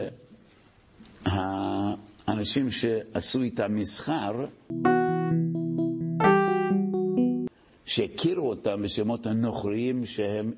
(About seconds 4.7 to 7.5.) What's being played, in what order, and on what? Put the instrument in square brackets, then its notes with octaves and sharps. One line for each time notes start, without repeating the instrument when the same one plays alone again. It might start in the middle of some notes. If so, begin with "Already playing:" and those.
Already playing: [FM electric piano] C3 E3 B3 E4
[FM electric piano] B3 [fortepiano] F#4
[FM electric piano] E3
E3
E4
E4
E3
[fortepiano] A4
[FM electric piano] G3 [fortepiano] G4
[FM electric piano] F#4
G3
F#4
B3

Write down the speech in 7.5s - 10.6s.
שהכירו אותם בשמות הנוכריים שהם